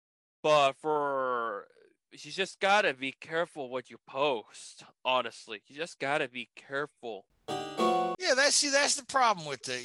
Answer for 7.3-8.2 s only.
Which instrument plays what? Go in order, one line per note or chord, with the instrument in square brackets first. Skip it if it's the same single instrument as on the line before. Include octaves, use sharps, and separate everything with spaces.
[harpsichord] D3 D#4 G4
F3 F#3 A3 B3 F4 F#4